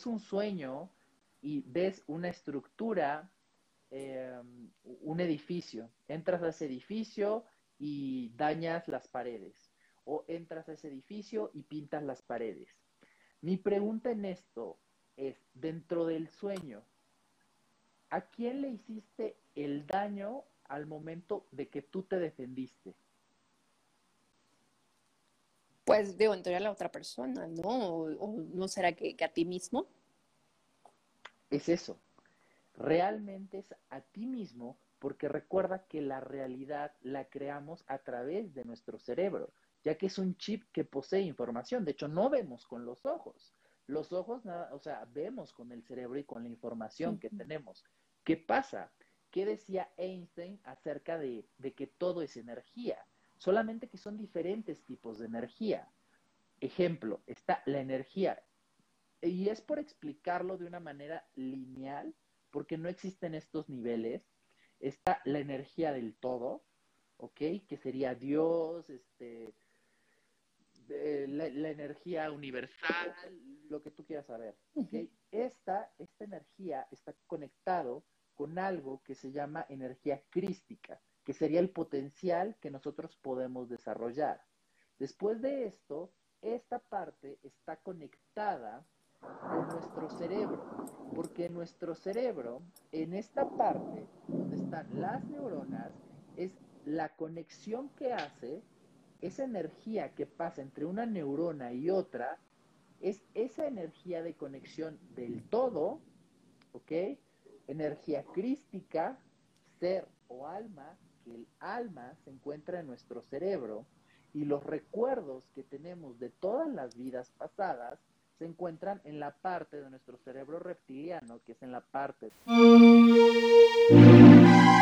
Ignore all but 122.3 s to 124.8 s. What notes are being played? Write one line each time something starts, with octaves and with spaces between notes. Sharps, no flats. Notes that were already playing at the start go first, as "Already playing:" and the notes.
A#3 D6
A#4
A#2 F3 B3 D4
G5 G#5 B5 C6